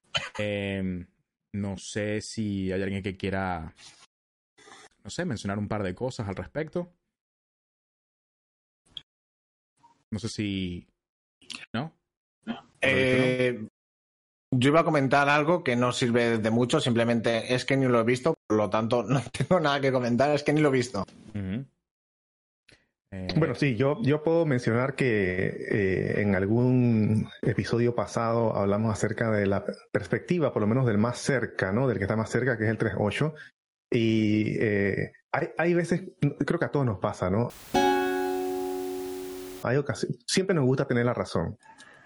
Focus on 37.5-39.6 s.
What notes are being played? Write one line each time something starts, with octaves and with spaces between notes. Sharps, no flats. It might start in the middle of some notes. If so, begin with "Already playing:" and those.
C#4 F#4 F#5 G#5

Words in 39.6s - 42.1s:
Hay ocasiones, siempre nos gusta tener la razón.